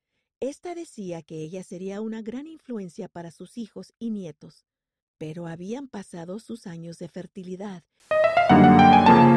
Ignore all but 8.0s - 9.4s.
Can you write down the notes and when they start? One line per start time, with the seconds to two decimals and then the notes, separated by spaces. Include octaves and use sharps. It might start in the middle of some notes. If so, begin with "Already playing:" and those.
8.11 D#5
8.24 E5
8.37 F5
8.49 F#2 D3 G3 A#3 D#4 F#5
8.64 F#5
8.79 G5
8.93 G#5
9.06 C#3 F3 A#3 C#4 A5